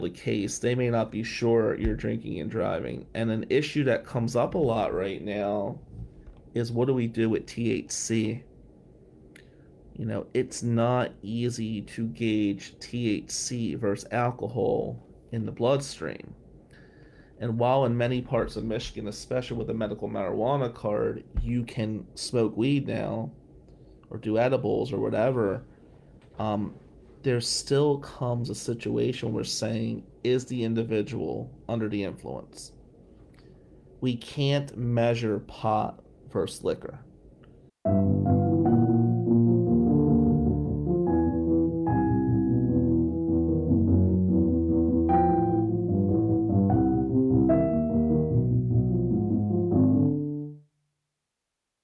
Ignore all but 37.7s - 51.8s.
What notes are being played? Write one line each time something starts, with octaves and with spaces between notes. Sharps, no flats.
G2 E5
G1
G1 F5
E3
A#2 F#5
A#2
F3
A#2
F3
D#2
D3
D#2
D2
D2
D2
F3
E2 G#5
E2
E3
E3
C2 G#5
C2
C2
B2
E2
E3
E3
E2
D#3
F#1
F#2
F#2
E2
E2
E2
E2
F3 G5
A1
A1
F3
G2
A1
A1
G2
C2 F#5
C3
C3
C2
D#3 E5
D#2
D#2
D#3
B1
B1
B1
F3
G#2
G#2
F3
G#1
D3